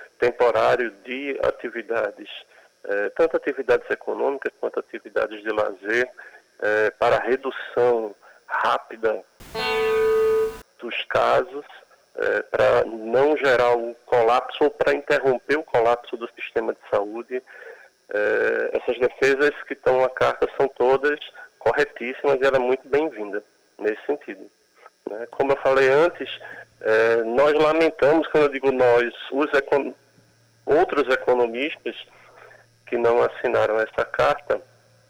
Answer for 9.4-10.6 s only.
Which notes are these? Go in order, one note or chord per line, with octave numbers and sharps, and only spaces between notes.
A3 B3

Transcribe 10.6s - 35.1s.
dos casos, eh, para não gerar um colapso ou para interromper o colapso do sistema de saúde. Essas defesas que estão na carta são todas corretíssimas e ela é muito bem-vinda nesse sentido. Né? Como eu falei antes, nós lamentamos, quando eu digo nós, os econ outros economistas que não assinaram essa carta,